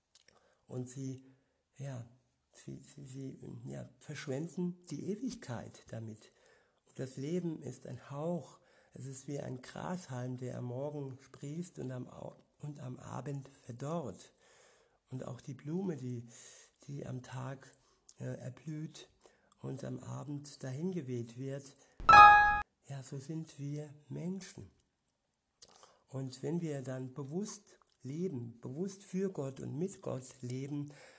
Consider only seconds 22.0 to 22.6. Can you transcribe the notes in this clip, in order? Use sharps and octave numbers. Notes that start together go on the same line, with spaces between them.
G#5 D#6 E6